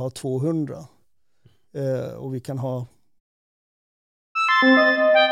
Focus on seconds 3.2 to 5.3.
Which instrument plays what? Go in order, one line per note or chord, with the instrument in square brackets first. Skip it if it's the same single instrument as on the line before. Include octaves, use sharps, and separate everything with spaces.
[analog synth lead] E6
[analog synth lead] C6 [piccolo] A6
[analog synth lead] C4
D#5
[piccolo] G5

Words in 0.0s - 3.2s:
ha 200. Eh, och vi kan ha,